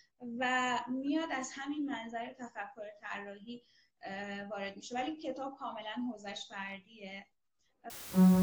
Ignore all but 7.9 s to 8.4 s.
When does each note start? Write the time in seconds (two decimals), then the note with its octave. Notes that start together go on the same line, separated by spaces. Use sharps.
8.13 F#3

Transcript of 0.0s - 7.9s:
و میاد از همین منظر تفکر طراحی وارد میشه. ولی کتاب کاملا حوزش فردیه.